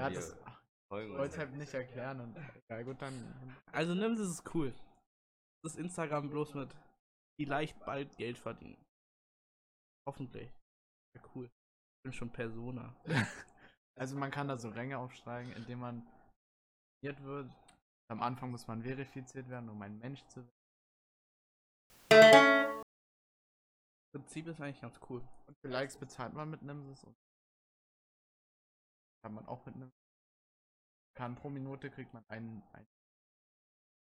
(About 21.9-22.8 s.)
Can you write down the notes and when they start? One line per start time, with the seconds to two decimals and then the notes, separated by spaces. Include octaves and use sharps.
22.11 A3
22.22 A3
22.33 C#4